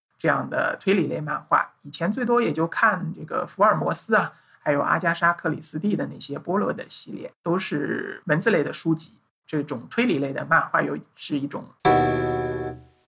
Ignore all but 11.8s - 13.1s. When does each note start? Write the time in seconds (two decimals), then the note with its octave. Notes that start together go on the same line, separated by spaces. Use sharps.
11.85 D#2 B2 E4 F#4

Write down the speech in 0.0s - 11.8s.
这样的推理类漫画，以前最多也就看这个福尔摩斯啊，还有阿加莎克里斯蒂的那些波洛的系列，都是文字类的书籍。这种推理类的漫画又是一种